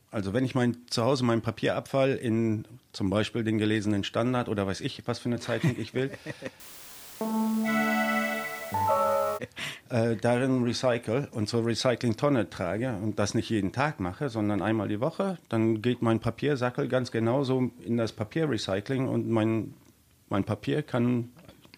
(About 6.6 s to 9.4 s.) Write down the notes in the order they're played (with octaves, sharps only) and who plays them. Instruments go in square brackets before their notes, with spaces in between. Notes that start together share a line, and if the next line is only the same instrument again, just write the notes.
[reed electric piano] A3
[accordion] D3 E5 F#5
[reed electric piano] G2 A5 [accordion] G#3
[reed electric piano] C#5 D#5 E6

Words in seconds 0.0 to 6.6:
Also wenn ich mein, zu Hause meinen Papierabfall in zum Beispiel den gelesenen Standard oder weiß ich, was für eine Zeitung ich will,